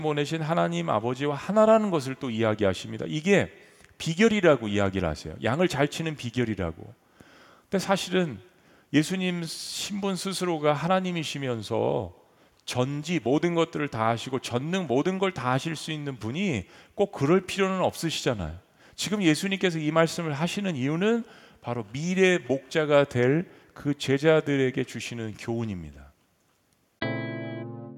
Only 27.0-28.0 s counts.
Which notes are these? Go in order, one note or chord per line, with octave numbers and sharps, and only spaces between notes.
A#2 C#3 A3 C4 E4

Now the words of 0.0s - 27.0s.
보내신 하나님 아버지와 하나라는 것을 또 이야기하십니다. 이게 비결이라고 이야기를 하세요. 양을 잘 치는 비결이라고. 근데 사실은 예수님 신분 스스로가 하나님이시면서 전지 모든 것들을 다 하시고 전능 모든 걸다 하실 수 있는 분이 꼭 그럴 필요는 없으시잖아요. 지금 예수님께서 이 말씀을 하시는 이유는 바로 미래 목자가 될그 제자들에게 주시는 교훈입니다.